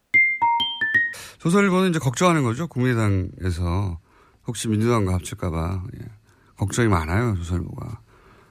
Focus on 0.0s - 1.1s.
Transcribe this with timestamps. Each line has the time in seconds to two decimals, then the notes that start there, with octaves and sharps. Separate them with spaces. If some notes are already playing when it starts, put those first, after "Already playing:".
0.14 C7
0.42 A#5
0.60 G7
0.81 A6
0.94 A#6